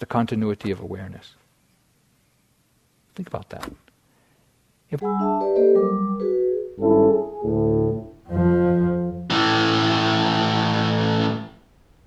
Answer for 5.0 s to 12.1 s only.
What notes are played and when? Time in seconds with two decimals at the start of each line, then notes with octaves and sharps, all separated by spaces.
5.01 G3 G#4 F#5 G#5 B5 E6
5.19 D4 E5 A5
5.40 G4 B4 D5
5.56 A#3 G4 A4 C5 D#5
5.75 F#3 G3 A#4 D6
6.20 F#4 G#4 B4
6.79 G#1 G2 C#4 E4 G4 A4
7.11 G#4
7.43 D2 A2
8.30 F2 F3
9.30 A2 E3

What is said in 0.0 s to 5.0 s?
continuity of awareness. Think about that. if